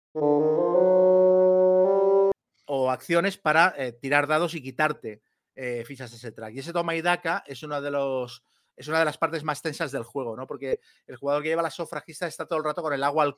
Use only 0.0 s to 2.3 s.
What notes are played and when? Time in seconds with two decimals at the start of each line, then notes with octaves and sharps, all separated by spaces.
0.16 D#3
0.21 D3
0.39 D#3
0.57 F3
0.75 F#3
1.85 G3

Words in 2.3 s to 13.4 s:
o acciones para eh, tirar dados y quitarte eh, fichas de ese track. Y ese toma y daca es uno de los es una de las partes más tensas del juego, ¿no? Porque el jugador que lleva la sufragista está todo el rato con el agua al